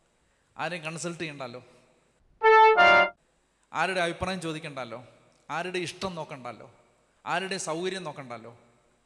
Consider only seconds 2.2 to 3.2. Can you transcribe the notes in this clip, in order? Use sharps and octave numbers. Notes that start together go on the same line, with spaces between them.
A4
F#3 G3 D#4 F4 D5 F5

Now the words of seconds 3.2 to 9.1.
ആരുടെ അഭിപ്രായം ചോദിക്കണ്ടല്ലോ? ആരുടെ ഇഷ്ടം നോക്കണ്ടല്ലോ? ആരുടെ സൗകര്യം നോക്കണ്ടല്ലോ?